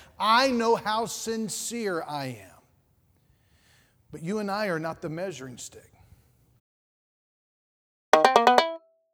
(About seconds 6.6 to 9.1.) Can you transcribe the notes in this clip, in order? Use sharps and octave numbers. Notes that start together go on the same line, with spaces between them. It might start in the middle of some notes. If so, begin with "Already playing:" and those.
D#3
C4
A#3
B3
E4